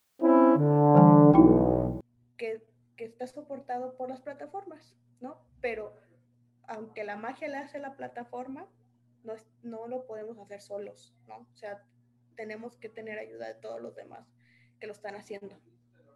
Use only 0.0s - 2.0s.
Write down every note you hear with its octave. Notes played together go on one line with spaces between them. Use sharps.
C4 C#4 E4
D3
E3 G3 G#5
B1 D#4 E4 G5